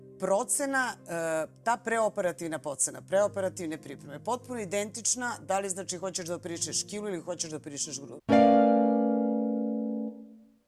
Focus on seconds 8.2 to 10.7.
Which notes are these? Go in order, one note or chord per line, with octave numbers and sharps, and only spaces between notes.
A3 C#4 A#4 B4 D5 F5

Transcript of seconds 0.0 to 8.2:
procena, e, ta preoperativna procena, preoperativne pripreme, potpuno identična da li znači hoćeš da operišeš kilu ili hoćeš da operišeš